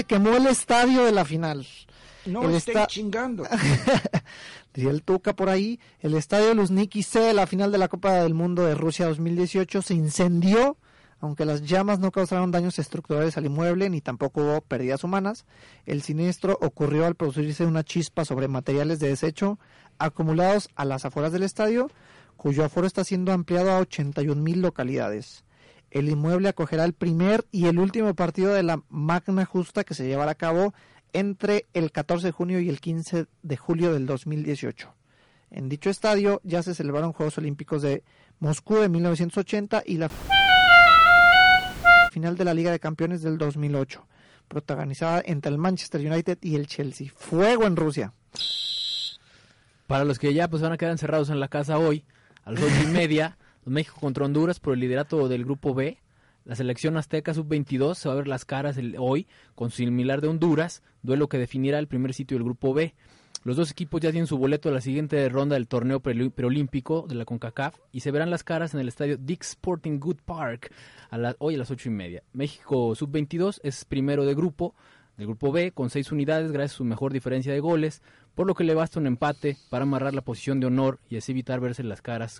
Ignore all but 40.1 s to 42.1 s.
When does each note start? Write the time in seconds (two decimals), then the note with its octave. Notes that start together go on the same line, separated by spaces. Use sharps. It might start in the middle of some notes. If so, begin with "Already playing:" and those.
40.29 G5
40.48 F#5
40.67 F5
40.86 E5
41.05 F5
41.32 F#5
41.83 F5